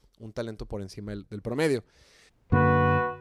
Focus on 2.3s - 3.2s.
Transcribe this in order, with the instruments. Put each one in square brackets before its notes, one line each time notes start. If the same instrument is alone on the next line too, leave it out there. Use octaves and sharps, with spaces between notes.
[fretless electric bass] F#2 D3 A#3 [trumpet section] F#4 B4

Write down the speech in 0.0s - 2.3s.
un talento por encima del promedio.